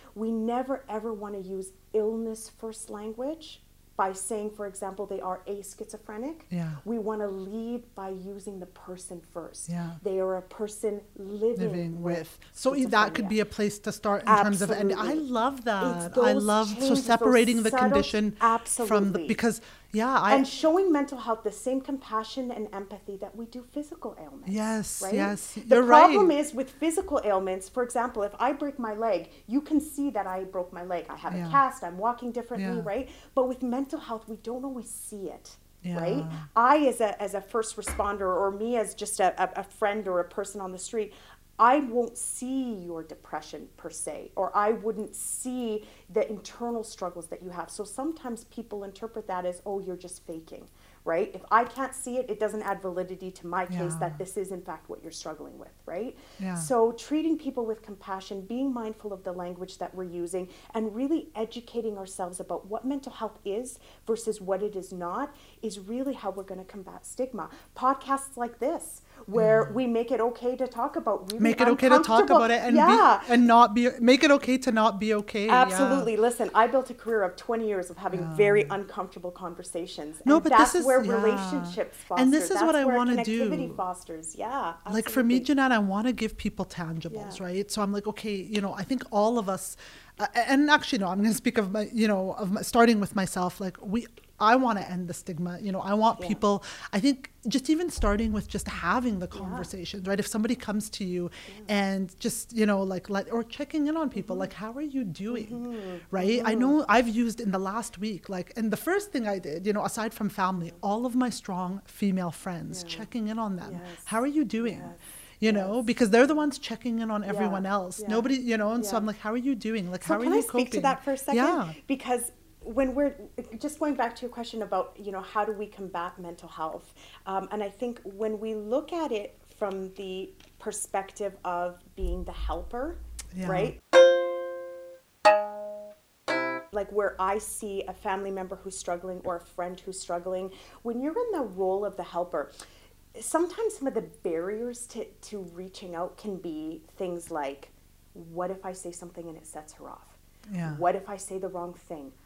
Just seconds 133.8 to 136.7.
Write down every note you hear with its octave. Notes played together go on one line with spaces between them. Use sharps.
F4 C5
G#3 D#5 G#5 A5
C3 E4